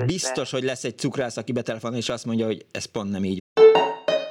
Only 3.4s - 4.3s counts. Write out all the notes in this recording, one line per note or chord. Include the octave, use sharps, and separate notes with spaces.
A4
A#5
D#5